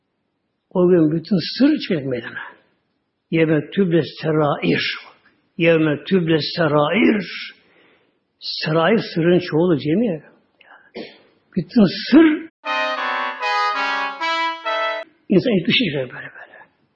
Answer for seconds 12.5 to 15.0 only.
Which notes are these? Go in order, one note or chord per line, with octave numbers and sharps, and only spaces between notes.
C4 D4 D#5
B3 C4 D4 F#4 C#5
G#4 B4 D#5
G3 G#3 C#4
E4
D#4 A4 B4 E5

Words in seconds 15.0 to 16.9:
insan hiçbir şey böyle böyle.